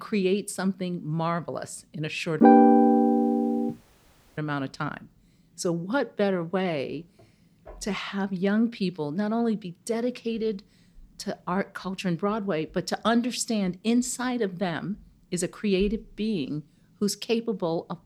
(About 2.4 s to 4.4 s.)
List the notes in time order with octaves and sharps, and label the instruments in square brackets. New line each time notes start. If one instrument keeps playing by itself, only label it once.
[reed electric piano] A#3 D4 G4 B4 G5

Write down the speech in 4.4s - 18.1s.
amount of time. So, what better way to have young people not only be dedicated to art, culture, and Broadway, but to understand inside of them is a creative being who's capable of